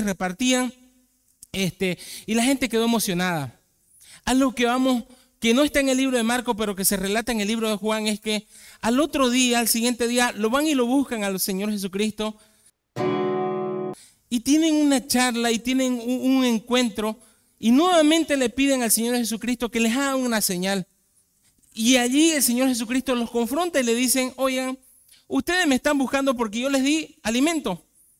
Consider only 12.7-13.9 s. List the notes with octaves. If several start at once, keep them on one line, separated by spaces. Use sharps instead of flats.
D3 E3 G#3 D4 F#4